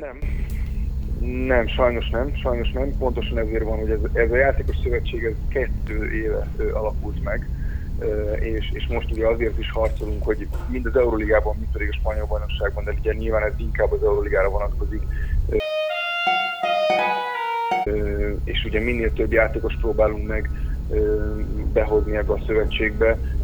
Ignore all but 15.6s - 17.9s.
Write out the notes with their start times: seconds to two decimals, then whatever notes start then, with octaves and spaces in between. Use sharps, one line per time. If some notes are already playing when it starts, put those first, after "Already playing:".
Already playing: D#5
15.90 F5
16.27 F#5
16.63 D#5 F5
16.90 F#5
16.99 B4 G#5
17.35 A#4
17.71 F#5